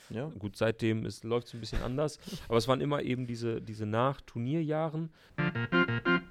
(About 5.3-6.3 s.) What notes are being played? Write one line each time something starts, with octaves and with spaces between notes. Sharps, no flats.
D3 F3
A#2
F3 C4 F4
A#2
F3 C4 F4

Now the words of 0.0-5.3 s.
Ja. Gut, seitdem läuft es ein bisschen anders. Aber es waren immer eben diese, diese Nach-Turnierjahren,